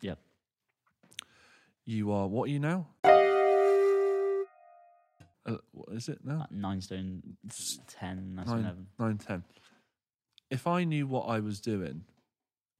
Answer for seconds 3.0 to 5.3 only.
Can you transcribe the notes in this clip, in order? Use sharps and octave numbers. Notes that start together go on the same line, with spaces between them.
G4 D#5 F5 F#5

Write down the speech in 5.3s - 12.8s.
Uh, what is it now? Like nine stone, ten, nine Nine, eleven. nine, ten. If I knew what I was doing,